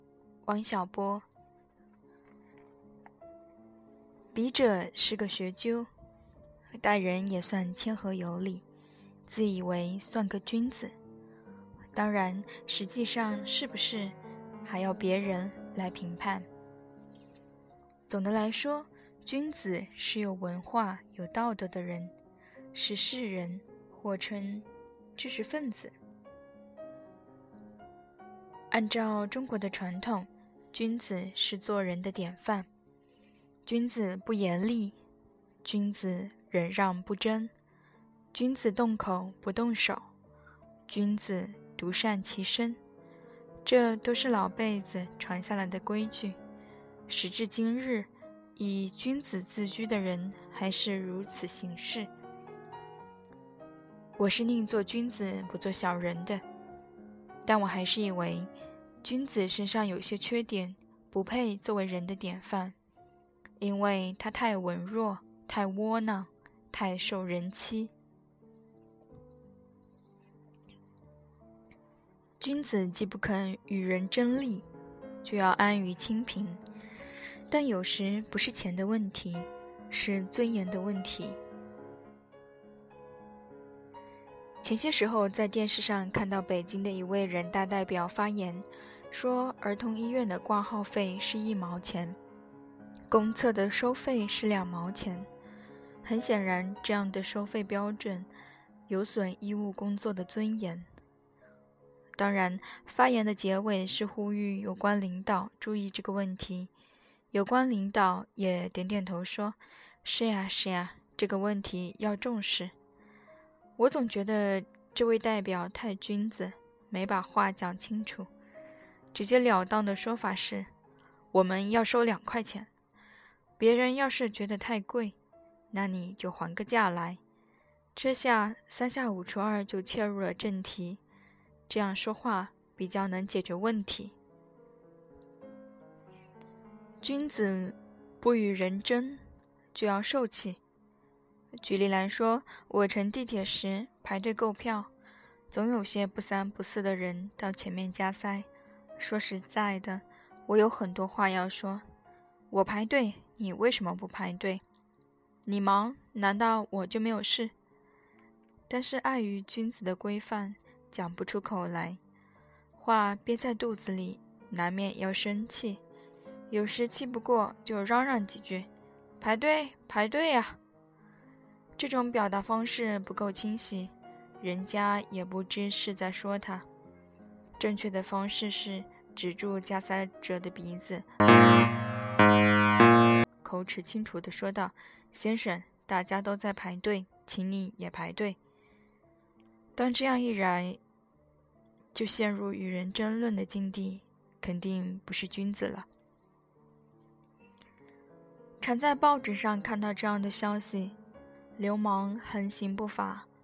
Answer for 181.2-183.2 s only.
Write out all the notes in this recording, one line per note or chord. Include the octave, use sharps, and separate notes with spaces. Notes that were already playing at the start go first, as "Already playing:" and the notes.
Already playing: G#2
A#2
G#2
A#2